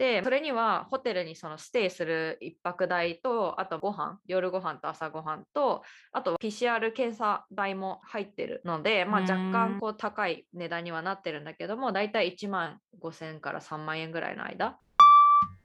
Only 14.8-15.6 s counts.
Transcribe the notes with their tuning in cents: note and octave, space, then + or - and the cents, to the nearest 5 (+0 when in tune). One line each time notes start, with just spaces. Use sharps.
D6 -15